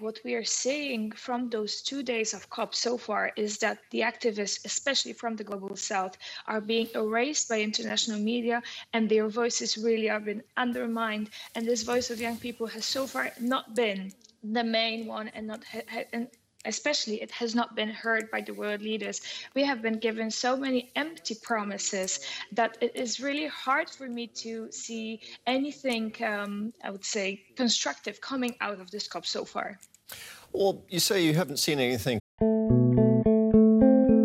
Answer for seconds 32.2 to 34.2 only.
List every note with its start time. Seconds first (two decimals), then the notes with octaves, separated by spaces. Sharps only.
32.41 A3
32.70 B2
32.97 A3
33.26 A3
33.54 A3
33.81 C4
34.09 A3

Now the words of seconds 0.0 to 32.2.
what we are seeing from those two days of COP so far is that the activists, especially from the global south, are being erased by international media and their voices really are being undermined. And this voice of young people has so far not been the main one and not and especially it has not been heard by the world leaders. We have been given so many empty promises that it is really hard for me to see anything, um, I would say, constructive coming out of this COP so far. Well, you say you haven't seen anything